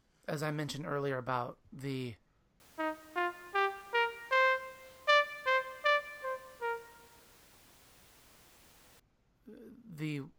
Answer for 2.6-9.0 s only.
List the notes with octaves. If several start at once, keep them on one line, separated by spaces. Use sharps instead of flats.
D#4
F4
G4
A#4
C5
D5
C5
D5
C5
A#4